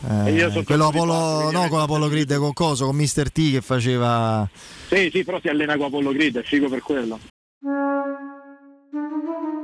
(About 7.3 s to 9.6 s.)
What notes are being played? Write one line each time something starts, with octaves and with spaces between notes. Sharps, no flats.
C#4
D4
D#4
E4
D#4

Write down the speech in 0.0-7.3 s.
Eh, E io sono quello Apollo, parte, no, con Apollo Creed, con coso, con Mr. T che faceva. sì, sì, però si allena con Apollo Creed, è figo per quello.